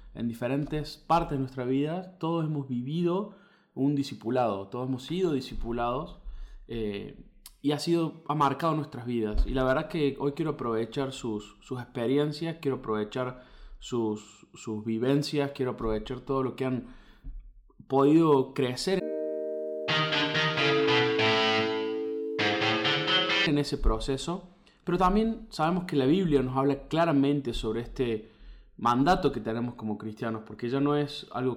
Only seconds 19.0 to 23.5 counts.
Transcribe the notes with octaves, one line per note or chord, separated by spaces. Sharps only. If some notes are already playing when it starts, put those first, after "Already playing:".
Already playing: A#3 D#4 G4 A#4 D#5
D#3
D3
D#3
C#3 C#4 E4 A4
B2
A2
G#2 E4 G#4 C5
A2
D3
F#3
G3